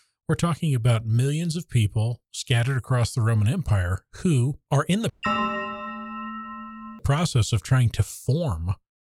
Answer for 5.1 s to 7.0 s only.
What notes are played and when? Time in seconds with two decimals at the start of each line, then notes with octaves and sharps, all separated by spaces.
5.23 A3 C6 E6 A#6 E7 F7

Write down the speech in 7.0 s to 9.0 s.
process of trying to form